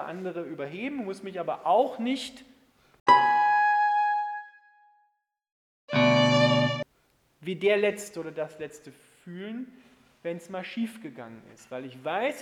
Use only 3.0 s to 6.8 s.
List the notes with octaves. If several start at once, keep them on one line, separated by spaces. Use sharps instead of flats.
G#5 B5
D2 B2 D5